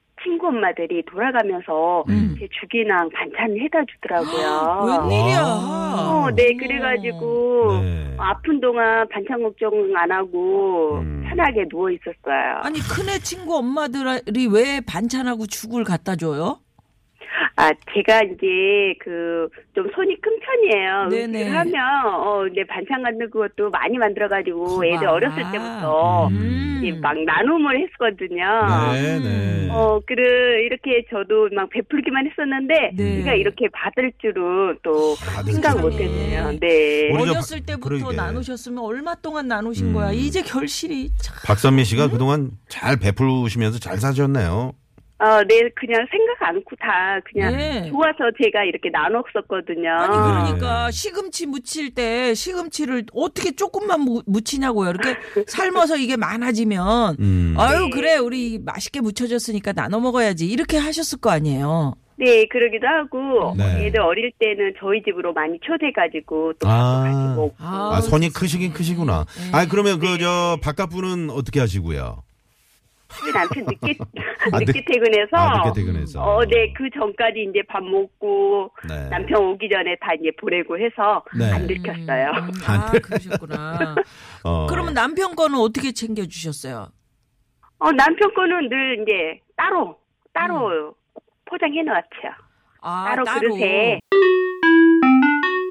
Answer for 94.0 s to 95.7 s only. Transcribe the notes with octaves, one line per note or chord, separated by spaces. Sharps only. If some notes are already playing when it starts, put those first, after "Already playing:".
G4
F#4
E4
C4
D4
F#4